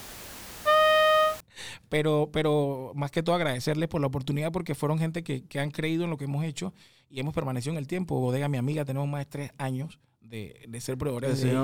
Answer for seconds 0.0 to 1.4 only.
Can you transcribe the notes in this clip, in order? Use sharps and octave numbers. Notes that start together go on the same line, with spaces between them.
D#5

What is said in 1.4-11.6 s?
pero, pero más que todo agradecerles por la oportunidad porque fueron gente que, que han creído en lo que hemos hecho y hemos permanecido en el tiempo. Bodega, mi amiga, tenemos más de tres años de, de ser El proveedores de señor-